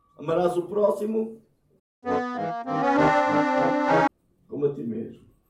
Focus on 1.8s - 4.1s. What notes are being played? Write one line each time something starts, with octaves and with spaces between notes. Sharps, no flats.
F#2 D3 B3
G#2 E3 A#3
G2 D#3 A#3 C4
B3 C#4
E2 C3 D#3 C4 D4
G#2 D#3
E2 C#3 E3
C#3 E3 C#4 D#4